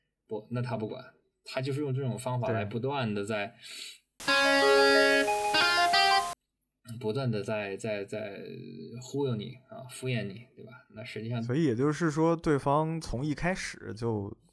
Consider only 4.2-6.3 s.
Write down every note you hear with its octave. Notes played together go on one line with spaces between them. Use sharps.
C#4 C6
D#5
G#4
G#5
D#5
D#5
G#5
G#5
D#4
F4 G6
F5
G4 D#6
C6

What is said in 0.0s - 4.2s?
不，那他不管，他就是用这种方法来不断的在。